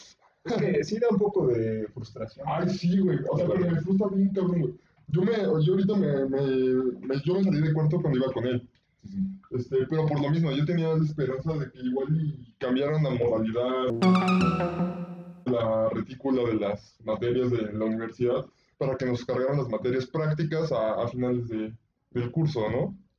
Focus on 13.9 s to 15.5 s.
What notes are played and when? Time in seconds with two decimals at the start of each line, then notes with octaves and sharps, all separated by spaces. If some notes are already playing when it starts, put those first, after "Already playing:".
Already playing: A#2
14.02 F#3 C#6
14.15 D6
14.21 F#3
14.28 D#6
14.41 E2 E6
14.60 F3
14.79 F3